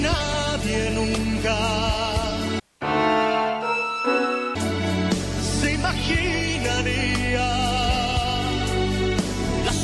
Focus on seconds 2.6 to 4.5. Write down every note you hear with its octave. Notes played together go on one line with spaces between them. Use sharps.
D2 D#3 A3 F5
A#4 E6
B3 C#4 F#4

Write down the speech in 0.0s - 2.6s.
nadie nunca